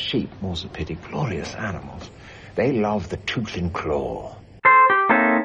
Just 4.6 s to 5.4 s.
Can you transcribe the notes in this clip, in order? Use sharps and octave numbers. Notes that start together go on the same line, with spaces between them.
A4 C5
G4
A#3 C4 D#4 A4 C#5 E5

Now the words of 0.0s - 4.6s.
sheep. More's the pity. Glorious animals. They love the tooth and claw.